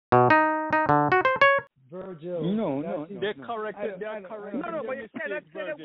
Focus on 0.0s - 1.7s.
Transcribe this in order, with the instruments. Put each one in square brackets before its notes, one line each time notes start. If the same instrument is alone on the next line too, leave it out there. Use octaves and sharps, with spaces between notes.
[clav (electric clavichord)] B2
D#4
D#4
D3
F#4
C5
C#5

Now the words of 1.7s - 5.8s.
Virgil. No, that's no, his- no. They corrected. They are I- correcting No, no, but their you mistake, cannot say they Virgil.